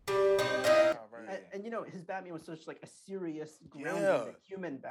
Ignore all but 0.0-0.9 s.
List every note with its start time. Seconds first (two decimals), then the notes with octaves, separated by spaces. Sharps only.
0.08 G3
0.39 C4 D#4
0.64 D#4 E4 D#5 F5